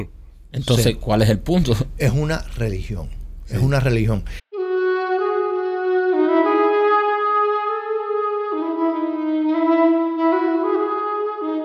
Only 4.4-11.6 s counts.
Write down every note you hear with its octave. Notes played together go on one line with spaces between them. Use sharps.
G#4
F#4
G#4
F#4
D#4
E4
G#4
G#4
A4
G#4
D#4
E4
E4
D#4
E4
E4
F#4
E4
G#4
F#4
G#4
D#4